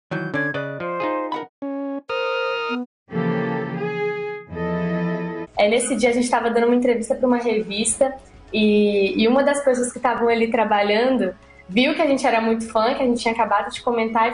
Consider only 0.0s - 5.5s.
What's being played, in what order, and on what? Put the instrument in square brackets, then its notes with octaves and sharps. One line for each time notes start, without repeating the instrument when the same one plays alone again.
[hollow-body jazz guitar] C2 D#3 E3 [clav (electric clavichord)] F#3 [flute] G6
[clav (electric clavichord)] D3 [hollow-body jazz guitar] C#4 D5 [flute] G#6
[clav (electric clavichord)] C#3 [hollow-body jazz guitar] B4 D5 D#5 [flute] F#6
[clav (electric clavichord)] F3 [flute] C5
[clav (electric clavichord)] D#4 F4 G#4
[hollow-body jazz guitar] A#4 F#5 B5
[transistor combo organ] C#4
[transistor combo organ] A#4 D#6 F6 [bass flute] C5
[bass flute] B3
[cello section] C#3 E3 F3 A#3 G4 A4
G#4
E2 F3 E4 A4 D#5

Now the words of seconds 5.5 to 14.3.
É, nesse dia a gente estava dando uma entrevista para uma revista e, e uma das pessoas que estavam ali trabalhando viu que a gente era muito fã, que a gente tinha acabado de comentar e